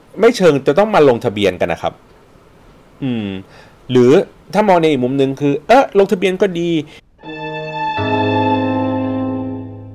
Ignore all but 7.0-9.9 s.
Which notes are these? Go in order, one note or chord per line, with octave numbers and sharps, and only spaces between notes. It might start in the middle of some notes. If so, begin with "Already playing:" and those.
D#3 A5
E2 G#2 C4 E5